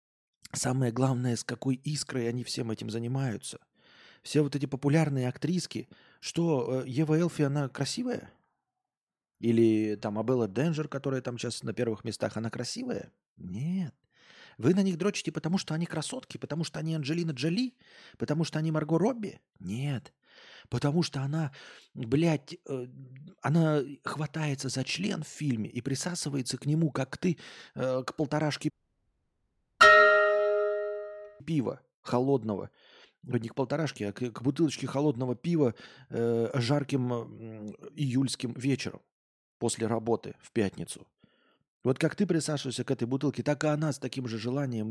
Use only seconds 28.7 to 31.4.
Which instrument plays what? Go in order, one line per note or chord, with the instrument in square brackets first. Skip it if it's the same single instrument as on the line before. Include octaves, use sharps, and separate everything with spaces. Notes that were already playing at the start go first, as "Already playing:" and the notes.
[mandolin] G#4 D#5 E6 F6